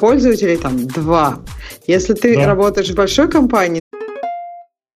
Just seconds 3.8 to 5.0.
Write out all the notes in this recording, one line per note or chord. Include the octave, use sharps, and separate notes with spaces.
G#4
A4
G#4
C#5
F5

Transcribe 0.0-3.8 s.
пользователей там два. Если ты да. работаешь в большой компании,